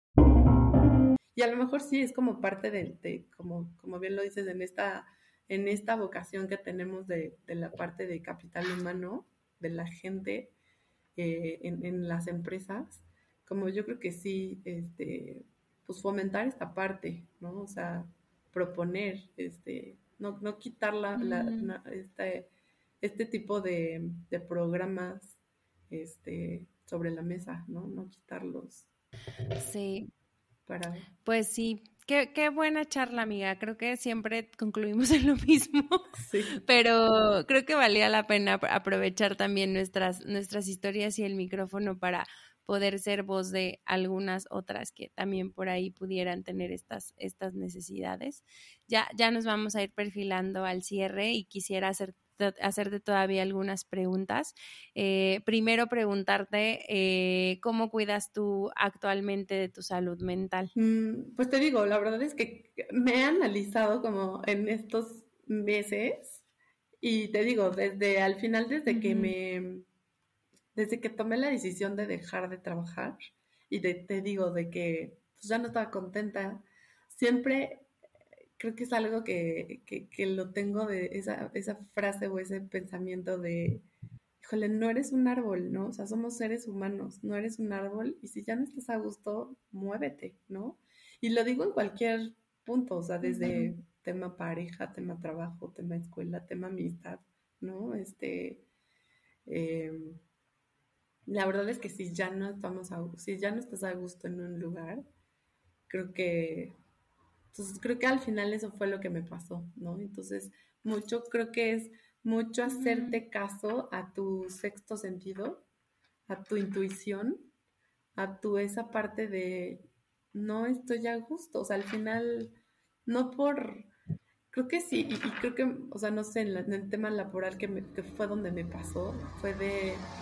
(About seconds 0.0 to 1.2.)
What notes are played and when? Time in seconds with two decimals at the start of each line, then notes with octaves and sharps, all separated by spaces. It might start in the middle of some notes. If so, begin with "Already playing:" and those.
0.17 C2 A#2 D4
0.26 C4
0.36 A#3
0.45 C2 A#2 C4
0.73 C2 C4
0.77 A#2
0.83 D4
0.92 C4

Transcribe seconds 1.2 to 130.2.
y a lo mejor sí es como parte de, como, como bien lo dices, en esta, en esta vocación que tenemos de, la parte de capital humano, de la gente eh, en, en, las empresas, como yo creo que sí, este, pues fomentar esta parte, ¿no? O sea, proponer, este, no, no quitar la, mm. este, este tipo de, programas este, sobre la mesa, ¿no? No quitarlos. Sí. Para... Pues sí, Qué, qué, buena charla, amiga. Creo que siempre concluimos en lo mismo. Sí. Pero creo que valía la pena aprovechar también nuestras, nuestras historias y el micrófono para poder ser voz de algunas otras que también por ahí pudieran tener estas, estas necesidades. Ya, ya nos vamos a ir perfilando al cierre y quisiera hacer hacerte todavía algunas preguntas. Eh, primero preguntarte eh, cómo cuidas tú actualmente de tu salud mental. Mm, pues te digo, la verdad es que me he analizado como en estos meses y te digo, desde al final, desde que me desde que tomé la decisión de dejar de trabajar y de, te digo, de que pues, ya no estaba contenta, siempre creo que es algo que, que, lo tengo de esa, esa frase o ese pensamiento de, híjole, no eres un árbol, ¿no? O sea, somos seres humanos, no eres un árbol y si ya no estás a gusto, muévete, ¿no? Y lo digo en cualquier punto, o sea, desde tema pareja, tema trabajo, tema escuela, tema amistad, ¿no? Este, em, la verdad es que si ya no estamos a, si ya no estás a gusto en un lugar, creo que, entonces creo que al final eso fue lo que me pasó, ¿no? Entonces, mucho, creo que es mucho hacerte caso a tu sexto sentido, a tu intuición, a tu esa parte de no estoy a gusto, o sea, al final, no por, creo que sí, y, creo que, o sea, no sé, en, el tema laboral que, que, fue donde me pasó, fue de